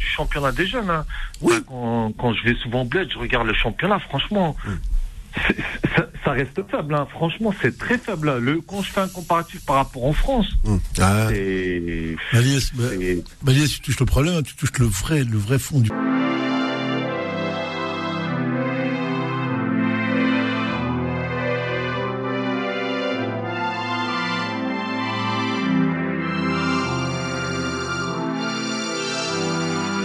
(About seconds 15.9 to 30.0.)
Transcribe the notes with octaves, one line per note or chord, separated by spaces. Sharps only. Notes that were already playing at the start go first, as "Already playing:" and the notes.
Already playing: C3 E3 A3 C4
D5 F5
G2 E3 B3 C5 E5
C5 E5
C3 E3 B3 B4 D5
C5
A2 F3 A3 C4 B4
C5
B4 D5
E2 B2 B3 B4
C5
B4 D5
B2 G3 C4 B4 D5
B4 D5
D5 F5
A2 F3 B3 E5 G5
F5 A5
A5 C6
B5 D6
A2 G3 C4 A5 C6
A5 C6
B5 D6
B5 D6
F2 E3 G3 C4
C6 E6
D6 F6
E2 C3 F3 D6 F6
D6 F6
C3 E3 A3
D6 F6
D6 F6
E6 G6
G2 E3 G3 B3 D6 F6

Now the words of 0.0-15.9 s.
championnat des jeunes, hein. Enfin, quand, quand je vais souvent au bled, je regarde le championnat, franchement, ça, ça reste faible. hein. Franchement, c'est très faible. hein. Le, quand je fais un comparatif par rapport en France, Ah, c'est. Bah, bah, Alias, tu touches le problème, tu touches le vrai, le vrai fond du